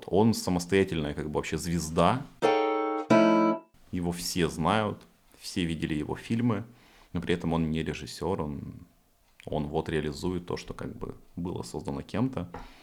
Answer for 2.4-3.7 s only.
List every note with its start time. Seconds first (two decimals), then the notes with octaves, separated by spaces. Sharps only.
2.42 D#4 G#4 A4 C#5 F5 G5
3.10 F3 A3 C#4 D#4 E4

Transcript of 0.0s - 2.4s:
Он самостоятельная как бы вообще звезда,